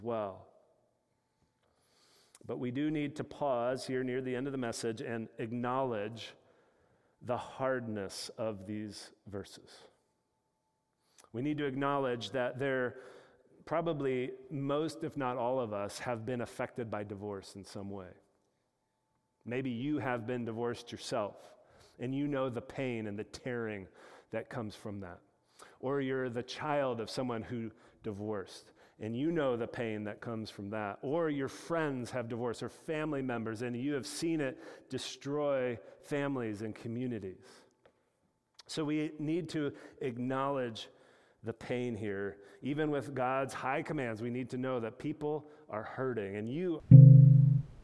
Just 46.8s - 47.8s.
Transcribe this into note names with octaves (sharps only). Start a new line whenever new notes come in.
C3 D#3 C4